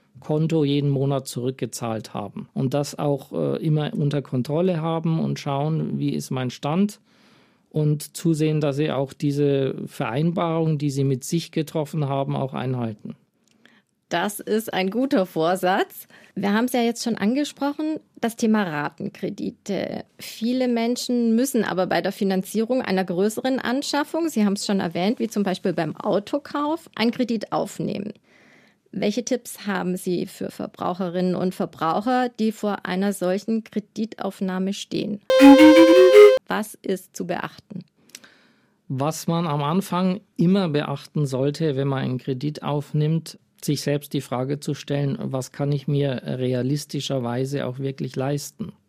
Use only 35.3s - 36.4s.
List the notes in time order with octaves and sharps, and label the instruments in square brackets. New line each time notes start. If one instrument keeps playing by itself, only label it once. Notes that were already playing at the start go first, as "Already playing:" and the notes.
Already playing: [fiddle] C5
[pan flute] C#4
D#4
E4
E4
F#4
G#4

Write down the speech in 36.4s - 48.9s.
Was ist zu beachten? Was man am Anfang immer beachten sollte, wenn man einen Kredit aufnimmt, sich selbst die Frage zu stellen, was kann ich mir realistischerweise auch wirklich leisten?